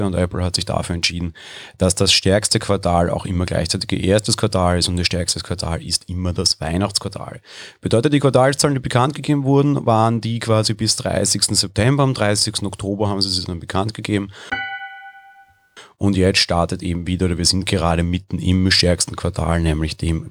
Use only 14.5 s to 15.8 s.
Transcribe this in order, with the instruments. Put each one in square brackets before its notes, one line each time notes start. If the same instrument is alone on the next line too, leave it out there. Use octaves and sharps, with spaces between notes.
[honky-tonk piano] G5 F#6 B6 C#7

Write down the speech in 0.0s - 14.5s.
Und Apple hat sich dafür entschieden, dass das stärkste Quartal auch immer gleichzeitig ihr erstes Quartal ist und das stärkste Quartal ist immer das Weihnachtsquartal. Bedeutet, die Quartalszahlen, die bekannt gegeben wurden, waren die quasi bis 30. September. Am 30. Oktober haben sie es dann bekannt gegeben.